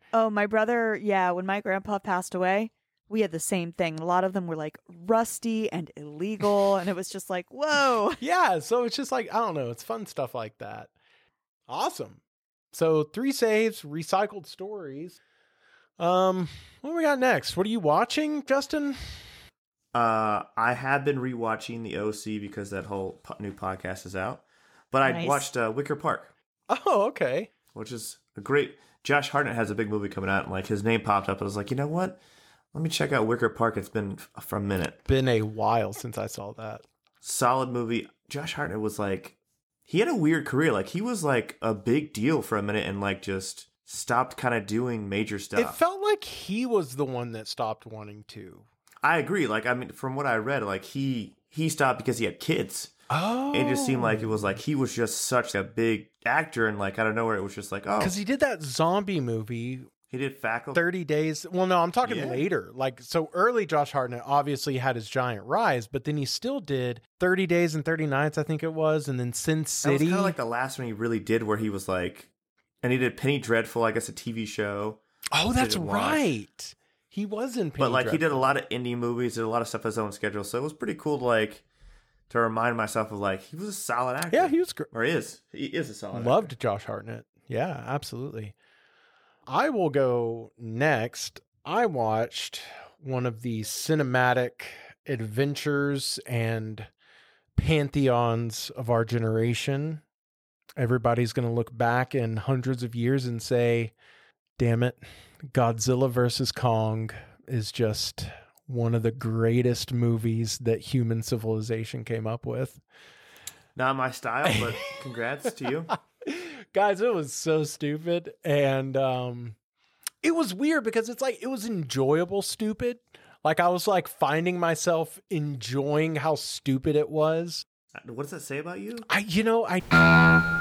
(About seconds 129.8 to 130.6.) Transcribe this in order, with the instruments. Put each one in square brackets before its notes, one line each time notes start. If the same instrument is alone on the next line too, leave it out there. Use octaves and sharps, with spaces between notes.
[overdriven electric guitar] E2 [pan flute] F6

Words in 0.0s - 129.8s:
Oh, my brother, yeah, when my grandpa passed away, we had the same thing. A lot of them were like rusty and illegal, and it was just like, whoa. Yeah, so it's just like I don't know, it's fun stuff like that. Awesome. So three saves, recycled stories. Um, what we got next? What are you watching, Justin? Uh, I have been rewatching the OC because that whole po- new podcast is out. But I watched uh, Wicker Park, Oh, okay. which is a great. Josh Hartnett has a big movie coming out, and like his name popped up. I was like, you know what? Let me check out Wicker Park. It's been f- for a minute. Been a while since I saw that. Solid movie. Josh Hartnett was like, he had a weird career. Like he was like a big deal for a minute, and like just stopped kind of doing major stuff. It felt like he was the one that stopped wanting to. I agree. Like I mean, from what I read, like he he stopped because he had kids. Oh, It just seemed like it was like he was just such a big actor, and like out of nowhere, it was just like, oh, because he did that zombie movie he did faculty. 30 days. Well, no, I'm talking Yeah. later. Like, so early Josh Hartnett obviously had his giant rise, but then he still did 30 Days and 30 Nights, I think it was, and then Sin City. kind of like the last one he really did, where he was like, and he did Penny Dreadful, I guess, a TV show. oh, that's right. He was in Penny but like he did a lot of indie movies, did a lot of stuff on his own schedule. So it was pretty cool to like to remind myself of like he was a solid actor. Yeah, he was great. or is he is a solid actor. Loved Josh Hartnett. Yeah, absolutely. I will go next. I watched one of the cinematic adventures and pantheons of our generation. Everybody's going to look back in hundreds of years and say, damn it, Godzilla versus Kong is just one of the greatest movies that human civilization came up with. Not my style, but congrats to you. Guys it was so stupid and um it was weird because it's like it was enjoyable stupid like i was like finding myself enjoying how stupid it was What does that say about you? i you know i